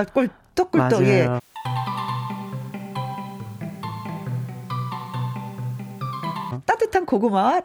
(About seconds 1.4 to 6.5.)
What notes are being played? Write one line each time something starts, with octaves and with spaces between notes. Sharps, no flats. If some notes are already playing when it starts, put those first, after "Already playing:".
A5
B2 G5 B5
A5 C6
G3 B5 D6
A5 C6
B2 A5 C6
G3
C3
G3
C3 G5 B5
G3
A2
E3 G3
A2 A5 C6
E3 G3
B2
F#3
B2 B5 D6
F#3 A5 C6
B2 A5 C6
G3
B2
G3
C3 D6
C6
E3 G3 B5
A5 C6